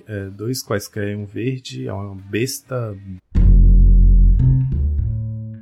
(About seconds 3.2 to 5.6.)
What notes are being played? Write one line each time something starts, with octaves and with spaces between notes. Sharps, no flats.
F1 F#2
C3
D2
A2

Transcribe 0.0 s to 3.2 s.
É, dois quaisquer, um verde, é uma besta,